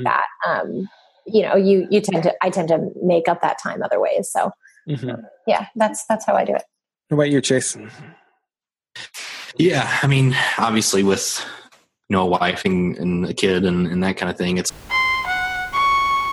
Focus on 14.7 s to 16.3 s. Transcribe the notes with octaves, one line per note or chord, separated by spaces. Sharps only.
C6
F#5
C#6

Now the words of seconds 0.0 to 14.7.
that. Um, you know, you you tend to I tend to make up that time other ways. So mm-hmm. um, yeah, that's that's how I do it. What about you, Jason? Yeah, I mean, obviously with you know a wife and, and a kid and, and, that kind of thing, it's